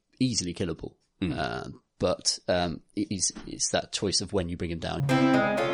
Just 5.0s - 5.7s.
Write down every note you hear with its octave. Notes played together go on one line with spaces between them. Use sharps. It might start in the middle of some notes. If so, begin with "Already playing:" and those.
Already playing: C#3
C4 E4
G#3
C#4 F4 A4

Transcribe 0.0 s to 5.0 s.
easily killable. Um, but um, it- it's, it's that choice of when you bring him down.